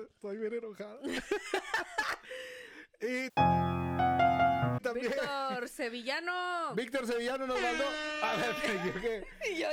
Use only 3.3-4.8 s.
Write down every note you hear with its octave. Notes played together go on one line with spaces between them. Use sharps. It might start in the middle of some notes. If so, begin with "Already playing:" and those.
F2 C3 F3 G#5
F#5
F5
F5
B2